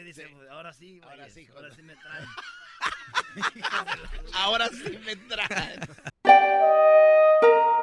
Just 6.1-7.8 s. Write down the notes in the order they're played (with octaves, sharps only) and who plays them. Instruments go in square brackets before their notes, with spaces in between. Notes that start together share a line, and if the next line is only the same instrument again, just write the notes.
[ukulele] G4 D5 G5
[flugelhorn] D#5
[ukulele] A#4 A#5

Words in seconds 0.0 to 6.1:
Y dice, "Pues, ahora sí, güey, Ahora sí, ahora sí me traen. Ahora sí me traen.